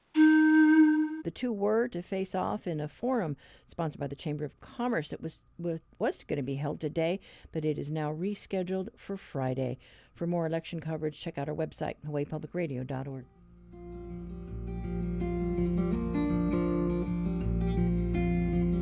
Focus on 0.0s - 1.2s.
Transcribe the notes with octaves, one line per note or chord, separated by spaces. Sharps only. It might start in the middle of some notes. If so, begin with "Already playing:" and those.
D#4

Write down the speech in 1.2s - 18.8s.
The two were to face off in a forum sponsored by the Chamber of Commerce that was, was, was going to be held today, but it is now rescheduled for Friday. For more election coverage, check out our website, hawaiipublicradio.org.